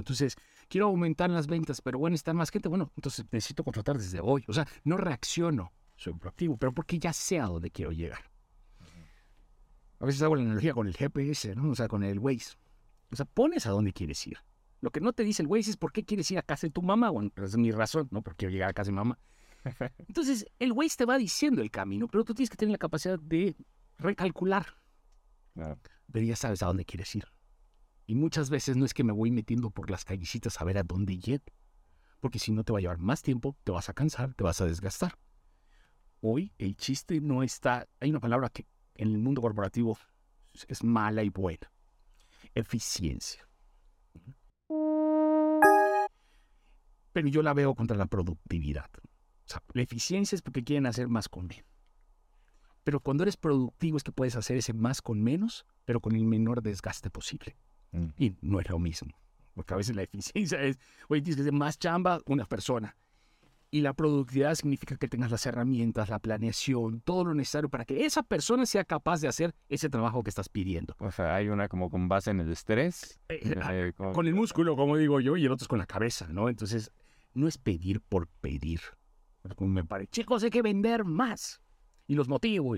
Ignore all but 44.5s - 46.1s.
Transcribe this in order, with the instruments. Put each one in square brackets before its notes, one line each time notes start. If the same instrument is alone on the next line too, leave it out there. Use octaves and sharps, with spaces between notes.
[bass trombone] D#4
[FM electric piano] G4 D#5 G#5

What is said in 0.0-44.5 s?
Entonces, quiero aumentar las ventas, pero bueno, estar más gente. Bueno, entonces necesito contratar desde hoy. O sea, no reacciono, soy proactivo, pero porque ya sé a dónde quiero llegar. A veces hago la analogía con el GPS, ¿no? O sea, con el Waze. O sea, pones a dónde quieres ir. Lo que no te dice el Waze es por qué quieres ir a casa de tu mamá. Bueno, esa es mi razón, ¿no? Porque quiero llegar a casa de mi mamá. Entonces, el Waze te va diciendo el camino, pero tú tienes que tener la capacidad de recalcular. Claro. Pero ya sabes a dónde quieres ir. Y muchas veces no es que me voy metiendo por las callecitas a ver a dónde llego. Porque si no te va a llevar más tiempo, te vas a cansar, te vas a desgastar. Hoy el chiste no está... Hay una palabra que en el mundo corporativo es mala y buena. Eficiencia.